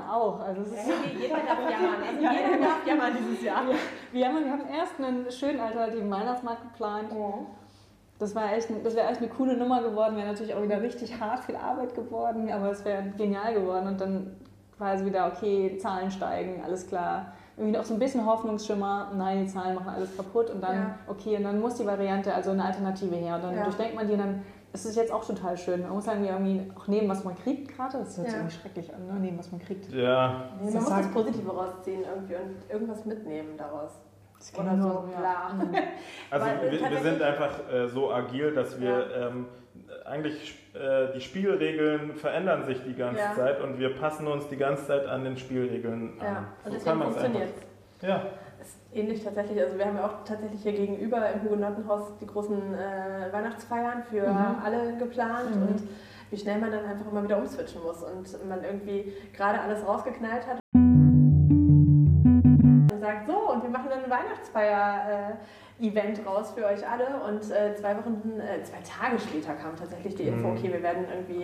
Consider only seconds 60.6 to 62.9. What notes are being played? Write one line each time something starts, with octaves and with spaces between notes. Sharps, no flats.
F2 B3
D3
D3
F2
F2 D4
D3
D3
F2
F2 B3
D3 B3
A#3
D3 B3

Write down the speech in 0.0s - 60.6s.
auch. Also es ist, Ja, jeder darf jammern. Also Ja. jeder darf jammern dieses Jahr. wir, jammern, wir haben erst einen schönen alternativen Weihnachtsmarkt geplant. Das war echt, das wäre echt eine coole Nummer geworden, wäre natürlich auch wieder richtig hart viel Arbeit geworden, aber es wäre genial geworden und dann quasi wieder, okay, Zahlen steigen, alles klar. Irgendwie noch so ein bisschen Hoffnungsschimmer, nein, die Zahlen machen alles kaputt und dann, Ja. okay, und dann muss die Variante, also eine Alternative her und dann Ja. durchdenkt man die und dann ist es jetzt auch total schön. Man muss sagen, wir irgendwie auch nehmen, was man kriegt gerade, das hört sich Ja. irgendwie schrecklich an, ne? nehmen, was man kriegt. ja. Nee, man Das muss sagt- das Positive rausziehen irgendwie und irgendwas mitnehmen daraus. Das Oder so, nur- ja. klar. Also Weil, wir, wir sind einfach äh, so agil, dass wir ähm, eigentlich äh, die Spielregeln verändern sich die ganze Ja. Zeit und wir passen uns die ganze Zeit an den Spielregeln Ja, an. und So deswegen kann funktioniert einfach- Ja, ist ähnlich tatsächlich. Also wir haben ja auch tatsächlich hier gegenüber im Hugenottenhaus die großen äh, Weihnachtsfeiern für Mhm. alle geplant Mhm. und wie schnell man dann einfach immer wieder umswitchen muss und man irgendwie gerade alles rausgeknallt hat